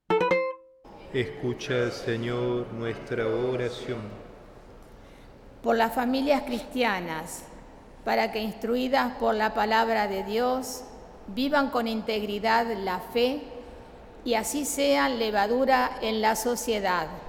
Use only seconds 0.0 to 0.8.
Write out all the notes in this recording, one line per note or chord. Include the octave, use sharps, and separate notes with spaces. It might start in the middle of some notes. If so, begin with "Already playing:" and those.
A4
B4
C5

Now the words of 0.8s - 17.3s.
Escucha, Señor, nuestra oración. Por las familias cristianas, para que instruidas por la palabra de Dios, vivan con integridad la fe y así sean levadura en la sociedad.